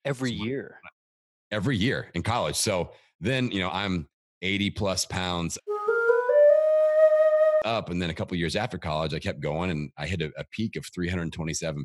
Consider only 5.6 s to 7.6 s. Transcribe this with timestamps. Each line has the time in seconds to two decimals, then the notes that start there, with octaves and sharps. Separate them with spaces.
5.68 G#4
5.88 A#4
6.09 B4
6.29 D5
6.49 D#5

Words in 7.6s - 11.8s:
up. And then a couple years after college, I kept going and I hit a, a, peak of 327